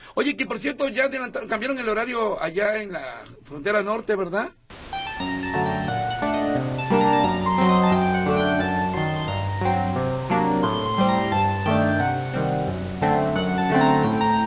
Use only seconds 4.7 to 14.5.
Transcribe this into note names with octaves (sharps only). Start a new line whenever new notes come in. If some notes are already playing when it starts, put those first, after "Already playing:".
G5
A5
F#2 A#5
A5
D3 F#3 A3
G5
A#2 F#5
F#5
A3 D4
D#5
C3
A5
G3 A#3 D4
A#5
A5
F#2 A#5
C6
F#3 C4
D#5
A5
F#2 G5
F#5
D3 A3 D4
G5
F#2 A5
D#3 F#3 C6
C6
G2 A#5
F#3 C4
C3
F#3 A#3 D4
A2 C6
C6
G3 C4
A#5
G2 A5
D#3 A3 D4 G5
C3 F#5
D#3 G3 C4
F#2
D3 A3 C4
F#2 F#5
A5
D3 A3 C4
A#5
A2 G5
A#5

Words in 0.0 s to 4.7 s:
Oye, que por cierto, ya adelantaron, cambiaron el horario allá en la frontera norte, ¿verdad?